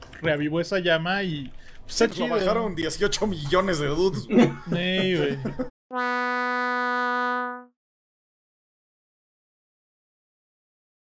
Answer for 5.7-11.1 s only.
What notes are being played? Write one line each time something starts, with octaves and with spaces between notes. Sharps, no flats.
B3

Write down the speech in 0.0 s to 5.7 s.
reavivó esa llama y. pues, está Pues lo bajaron 18 millones de dudes. Güey.